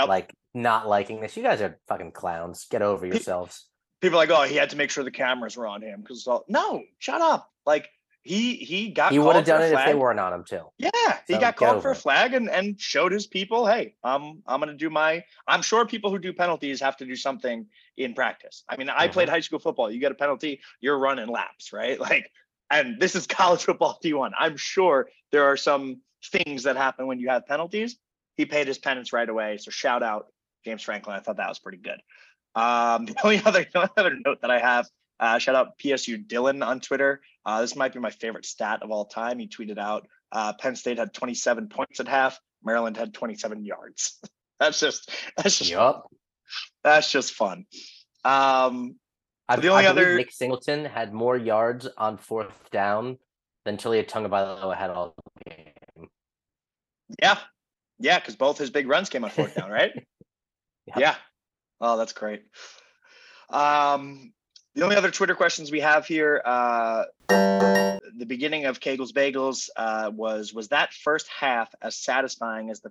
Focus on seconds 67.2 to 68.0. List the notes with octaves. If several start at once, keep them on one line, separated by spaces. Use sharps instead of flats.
G2 A#5
G2
A#5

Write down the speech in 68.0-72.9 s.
the beginning of Kegels Bagels uh, was was that first half as satisfying as the